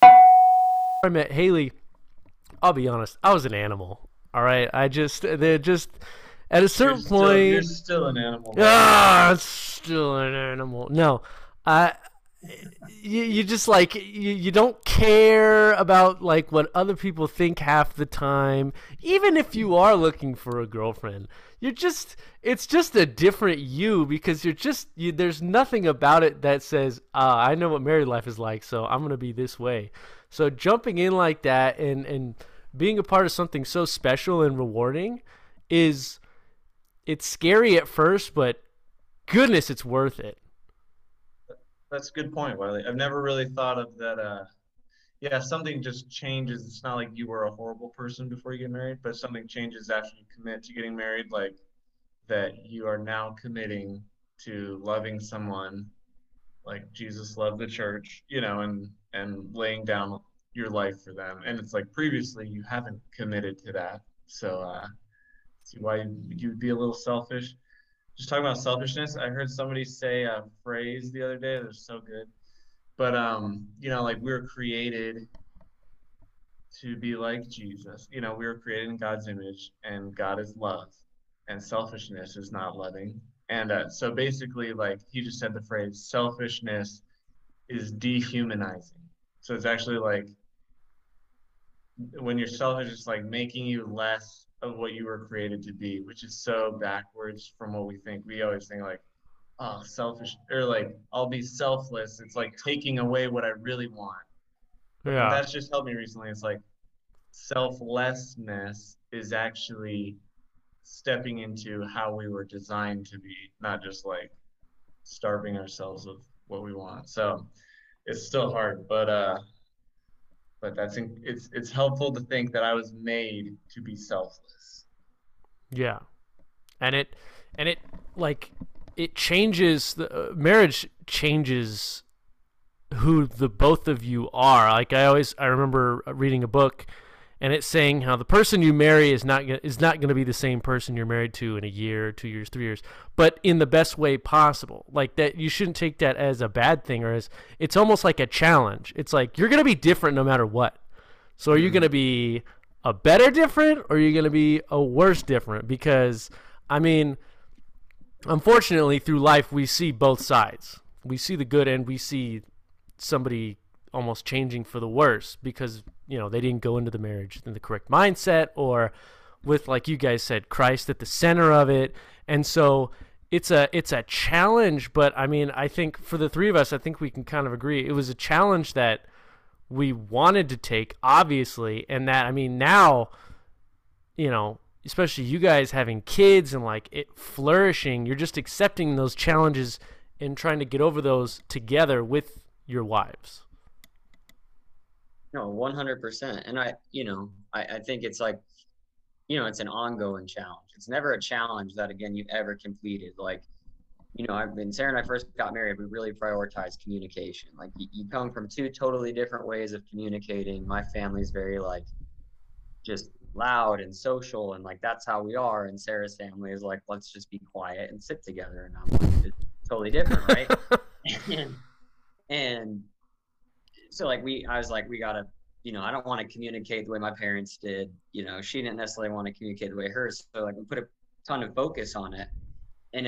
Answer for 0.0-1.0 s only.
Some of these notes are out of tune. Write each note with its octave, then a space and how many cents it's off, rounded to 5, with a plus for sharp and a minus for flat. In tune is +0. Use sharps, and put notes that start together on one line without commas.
F#5 +0 B5 -5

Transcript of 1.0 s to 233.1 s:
I met Haley, I'll be honest, I was an animal. All right. I just they're just at a certain you're point, still, you're still an animal. Ah, still an animal. No, I. You, you just like you, you don't care about like what other people think half the time even if you are looking for a girlfriend you're just it's just a different you because you're just you, there's nothing about it that says uh, i know what married life is like so i'm gonna be this way so jumping in like that and and being a part of something so special and rewarding is it's scary at first, but goodness, it's worth it. That's a good point, Wiley. I've never really thought of that. Uh, yeah, something just changes. It's not like you were a horrible person before you get married, but something changes after you commit to getting married, like that you are now committing to loving someone like Jesus loved the church, you know, and and laying down your life for them. And it's like previously you haven't committed to that. So uh, see why you'd be a little selfish. Just talking about selfishness, I heard somebody say a phrase the other day that was so good. But um, you know, like we were created to be like Jesus. You know, we were created in God's image, and God is love, and selfishness is not loving. And uh, so basically, like he just said the phrase, selfishness is dehumanizing. So it's actually like when you're selfish, it's like making you less of what you were created to be, which is so backwards from what we think. We always think like, oh, selfish or like I'll be selfless. It's like taking away what I really want. Yeah. That's just helped me recently. It's like selflessness is actually stepping into how we were designed to be, not just like starving ourselves of what we want. So it's still hard, but uh but that's it's it's helpful to think that I was made to be selfless. Yeah, and it and it like it changes the uh, marriage changes who the both of you are. Like I always I remember reading a book and it's saying how the person you marry is not is not going to be the same person you're married to in a year, two years, three years, but in the best way possible. Like that, you shouldn't take that as a bad thing or as it's almost like a challenge. It's like you're going to be different no matter what. So are you mm-hmm. going to be a better different or are you going to be a worse different? Because I mean, unfortunately, through life we see both sides. We see the good and we see somebody almost changing for the worse because you know they didn't go into the marriage in the correct mindset or with like you guys said Christ at the center of it. And so it's a it's a challenge but I mean I think for the three of us I think we can kind of agree it was a challenge that we wanted to take obviously and that I mean now you know especially you guys having kids and like it flourishing you're just accepting those challenges and trying to get over those together with your wives No, one hundred percent. And I, you know, I, I think it's like, you know, it's an ongoing challenge. It's never a challenge that again you've ever completed. Like, you know, I've been Sarah and I first got married, we really prioritized communication. Like you, you come from two totally different ways of communicating. My family's very like just loud and social and like that's how we are. And Sarah's family is like, let's just be quiet and sit together. And I'm like, it's totally different, right? and, and so like we i was like we gotta you know i don't want to communicate the way my parents did you know she didn't necessarily want to communicate the way hers so like we put a ton of focus on it. And